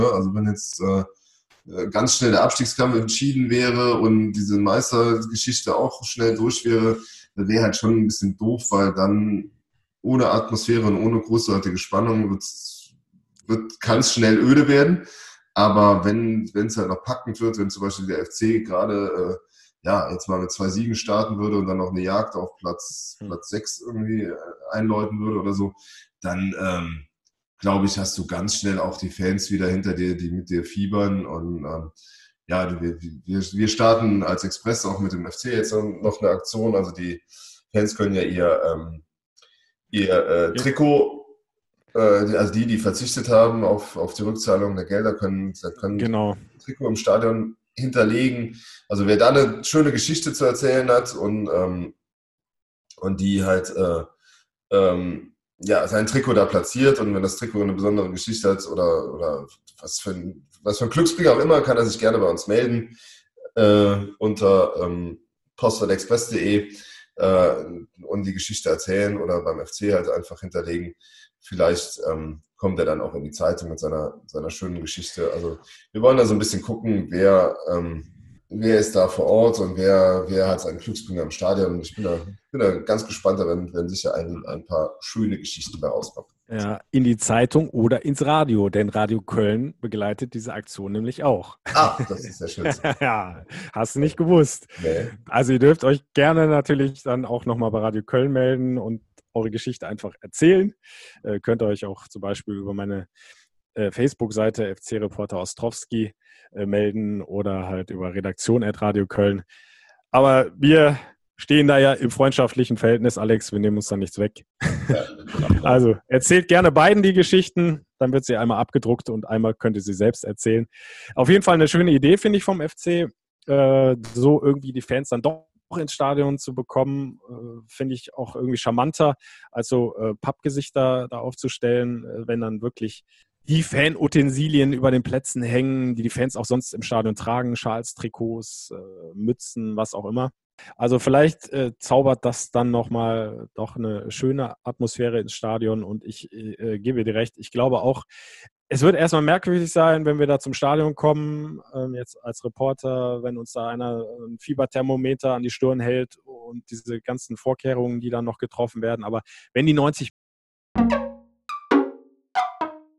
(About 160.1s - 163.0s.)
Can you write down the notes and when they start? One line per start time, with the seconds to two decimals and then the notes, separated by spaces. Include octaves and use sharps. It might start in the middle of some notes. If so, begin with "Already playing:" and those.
160.75 B1 A#3
160.90 C5 C#5 G#5 A#5
161.49 D6
161.71 C4 C#4 F4 G4 A4 A#4
162.35 F5 F#5 B5 C6 D6
162.61 D#4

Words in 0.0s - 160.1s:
Ne? Also wenn jetzt äh, äh, ganz schnell der Abstiegskampf entschieden wäre und diese Meistergeschichte auch schnell durch wäre, wäre halt schon ein bisschen doof, weil dann ohne Atmosphäre und ohne großartige Spannung wird kann es schnell öde werden. Aber wenn es halt noch packend wird, wenn zum Beispiel der FC gerade äh, ja, jetzt mal mit zwei Siegen starten würde und dann noch eine Jagd auf Platz, hm. Platz sechs irgendwie äh, einläuten würde oder so, dann ähm, glaube ich, hast du ganz schnell auch die Fans wieder hinter dir, die mit dir fiebern. Und ähm, ja, wir, wir, wir starten als Express auch mit dem FC jetzt noch eine Aktion. Also die Fans können ja ihr, ähm, ihr äh, Trikot, äh, also die, die verzichtet haben auf, auf die Rückzahlung der Gelder, können, können genau. Trikot im Stadion hinterlegen. Also wer da eine schöne Geschichte zu erzählen hat und, ähm, und die halt äh, ähm, ja, sein Trikot da platziert und wenn das Trikot eine besondere Geschichte hat oder, oder was, für ein, was für ein Glücksbringer auch immer, kann er sich gerne bei uns melden äh, unter ähm, postadexpress.de äh, und die Geschichte erzählen oder beim FC halt einfach hinterlegen. Vielleicht ähm, kommt er dann auch in die Zeitung mit seiner, seiner schönen Geschichte. Also wir wollen da so ein bisschen gucken, wer, ähm, wer ist da vor Ort und wer, wer hat seinen Glücksbringer im Stadion. Ich bin da, bin da ganz gespannt, da werden, werden sicher ein, ein paar schöne Geschichten da rauskommen. Ja, in die Zeitung oder ins Radio, denn Radio Köln begleitet diese Aktion nämlich auch. Ah, das ist ja schön. ja, hast du nicht gewusst. Nee. Also ihr dürft euch gerne natürlich dann auch nochmal bei Radio Köln melden und eure Geschichte einfach erzählen. Äh, könnt ihr euch auch zum Beispiel über meine äh, Facebook-Seite FC Reporter Ostrowski äh, melden oder halt über Redaktion at Radio Köln. Aber wir stehen da ja im freundschaftlichen Verhältnis, Alex, wir nehmen uns da nichts weg. also erzählt gerne beiden die Geschichten, dann wird sie einmal abgedruckt und einmal könnt ihr sie selbst erzählen. Auf jeden Fall eine schöne Idee, finde ich, vom FC, äh, so irgendwie die Fans dann doch ins Stadion zu bekommen, äh, finde ich auch irgendwie charmanter, als so äh, Pappgesichter da aufzustellen, äh, wenn dann wirklich die Fanutensilien über den Plätzen hängen, die die Fans auch sonst im Stadion tragen, Schals, Trikots, äh, Mützen, was auch immer. Also vielleicht äh, zaubert das dann nochmal doch eine schöne Atmosphäre ins Stadion und ich äh, gebe dir recht, ich glaube auch, es wird erstmal merkwürdig sein, wenn wir da zum Stadion kommen, ähm, jetzt als Reporter, wenn uns da einer ein Fieberthermometer an die Stirn hält und diese ganzen Vorkehrungen, die dann noch getroffen werden. Aber wenn die 90